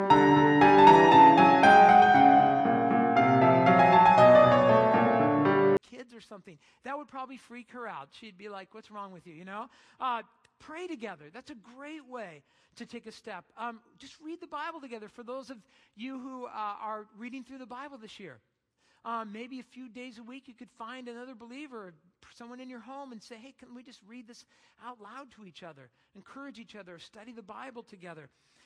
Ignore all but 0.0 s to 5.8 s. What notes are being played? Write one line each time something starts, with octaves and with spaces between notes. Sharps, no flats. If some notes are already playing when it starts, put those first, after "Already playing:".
Already playing: G3
D3 A#5
D3
G3 G#5
A5
E3 A#5
C#3 A5
F#3 G#5
G#3 G5
G#3 F#5
G5
C#3 F#5
C#3
A#2
A#2
C3 F5
F3 E5
F#3 F5
G#5
F#3 A5
G#5
B2 D#5
D5
B2
C#5
A3
A#2
D3
G3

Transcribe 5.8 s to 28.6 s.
kids or something. That would probably freak her out. She'd be like, what's wrong with you? You know, uh, Pray together. That's a great way to take a step. Um, just read the Bible together for those of you who uh, are reading through the Bible this year. Um, maybe a few days a week you could find another believer, someone in your home, and say, hey, can we just read this out loud to each other? Encourage each other, study the Bible together.